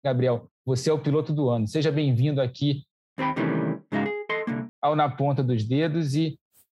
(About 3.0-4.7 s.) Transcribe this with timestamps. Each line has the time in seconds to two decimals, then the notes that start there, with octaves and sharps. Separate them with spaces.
3.18 D#2 C4 B4 G5 B5
3.36 C3 D#3 E3 G3 A3 C#4
3.92 G#2 C#3 G#3 D#4 F#4 F5
4.06 G#4
4.29 A4 D#5 C6
4.47 C2 D3 A#3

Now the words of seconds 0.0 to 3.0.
Gabriel, você é o piloto do ano. Seja bem-vindo aqui